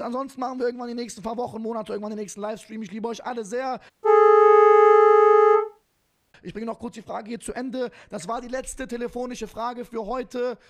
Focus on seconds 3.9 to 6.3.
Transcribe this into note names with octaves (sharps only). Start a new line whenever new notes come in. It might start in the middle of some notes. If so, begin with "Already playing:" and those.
G#4 A4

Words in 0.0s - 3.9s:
Ansonsten machen wir irgendwann die nächsten paar Wochen, Monate, irgendwann den nächsten Livestream. Ich liebe euch alle sehr.